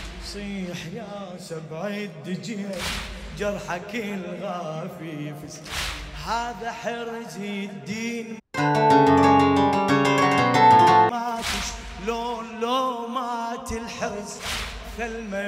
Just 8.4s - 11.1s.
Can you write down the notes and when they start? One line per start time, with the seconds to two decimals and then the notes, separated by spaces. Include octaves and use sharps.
8.54 D3 B4 C5
8.75 A3
8.90 C#3
9.07 F#2
9.17 D5
9.23 G#3 C#5
9.39 G#3
9.56 G3
9.73 G3
9.88 C#3 C#5
10.05 G3 C5
10.18 F#3 C#5
10.31 C5
10.38 B2
10.54 F#3 A4
10.71 A2
10.79 F4
10.87 F3 F#4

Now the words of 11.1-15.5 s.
ماتش لون لو مات الحرز ثلمة